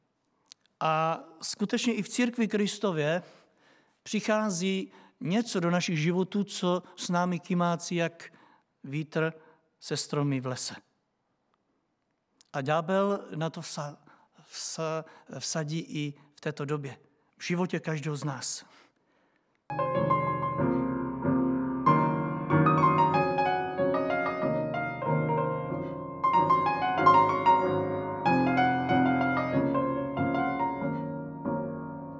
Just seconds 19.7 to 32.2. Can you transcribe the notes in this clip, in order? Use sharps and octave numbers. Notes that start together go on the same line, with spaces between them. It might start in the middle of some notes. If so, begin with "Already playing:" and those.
Already playing: F1 F2 D#3 G#5
C5
F1 F2 D#3 G#3 C#5
C6
C6
C6
C#2 C3 F3 A#3
C#2 C3 F3 A#3
F#1 F#2 D#3 A#3 D#4 C6
F#1 F#2 D#3 A#3 D#4 C#6
D#6
C#6
C6
A#5
F2 C#3 F#3 C#4 G#5
G#5
F#5
F2 C#3 F#3 C#4 C#5
D#5
F5
D#5
F1 D#2 D#3 A#3 C#4 D#5
F5
C5
F1 D#2 D#3 A#3 C#4 A#4
A#4
C5
G#1 F#2 F3
C6
G#1 F#2 F3 A#5
C6
G#5
F#5
G#1 G#2 F#3 C#4 F5
C6
A#5
C#6
A#5
G#1 G#2 F#3 C#4
F1 F2 C3 F3 G#5
F5
F#5
F1 F2 C3 F3 F#5
F5
F5
D#5
C#2 C#3 F3 A#3 C#5
C5
C#5
C#2 C#3 F3 A#3 F5
F5
F#5
A#5
G#1 F#2 D#3 A#3 C#4
G#1 F#2 D#3 A#3 C#4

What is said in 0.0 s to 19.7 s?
A skutečně i v církvi Kristově přichází něco do našich životů, co s námi kymácí jak vítr se stromy v lese. A ďábel na to vsa, vsa, vsadí i v této době, v životě každého z nás.